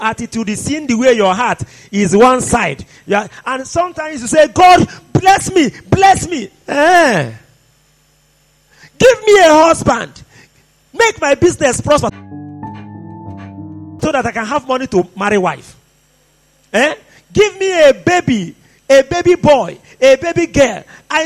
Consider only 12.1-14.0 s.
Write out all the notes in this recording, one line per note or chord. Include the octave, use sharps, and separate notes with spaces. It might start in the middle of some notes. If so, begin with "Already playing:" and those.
Already playing: G2 G#5
D3
G#2 A5
E3
G2
D#3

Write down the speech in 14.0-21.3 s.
so that I can have money to marry wife. Eh? Give me a baby, a baby boy, a baby girl. I